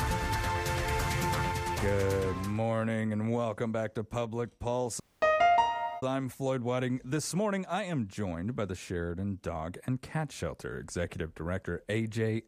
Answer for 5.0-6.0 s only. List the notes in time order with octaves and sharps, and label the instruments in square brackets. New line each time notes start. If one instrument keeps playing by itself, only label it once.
[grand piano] D#5
F5
A#5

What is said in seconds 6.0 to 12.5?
I'm Floyd Whiting. This morning I am joined by the Sheridan Dog and Cat Shelter Executive Director AJ